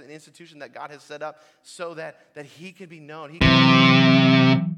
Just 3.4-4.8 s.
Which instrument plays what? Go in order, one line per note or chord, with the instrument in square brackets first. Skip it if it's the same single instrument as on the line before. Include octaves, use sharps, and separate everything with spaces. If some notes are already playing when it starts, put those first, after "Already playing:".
[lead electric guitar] C3 [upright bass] E3 F#3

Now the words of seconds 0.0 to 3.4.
an institution that God has set up so that, that he can be known, he